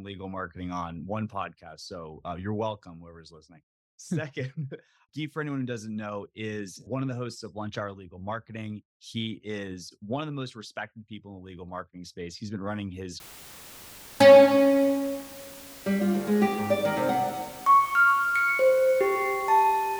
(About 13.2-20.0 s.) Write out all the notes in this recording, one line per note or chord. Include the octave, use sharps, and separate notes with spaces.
C#4
G3
F4
D2
G#3
G4
G#2
D5
D#3
C3
F#5
C#6
F6
C#7
C5
G4
A5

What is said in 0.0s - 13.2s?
legal marketing on one podcast. So uh, you're welcome, whoever's listening. Second, Gyi, for anyone who doesn't know, is one of the hosts of Lunch Hour Legal Marketing. He is one of the most respected people in the legal marketing space. He's been running his